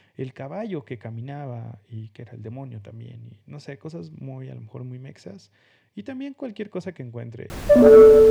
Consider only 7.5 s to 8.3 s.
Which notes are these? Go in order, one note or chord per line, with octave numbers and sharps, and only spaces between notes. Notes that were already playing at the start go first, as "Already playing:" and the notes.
D5
B3
A4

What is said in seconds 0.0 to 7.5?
el caballo que caminaba y que era el demonio también, y no sé, cosas muy, a lo mejor muy mexas, y también cualquier cosa que encuentre.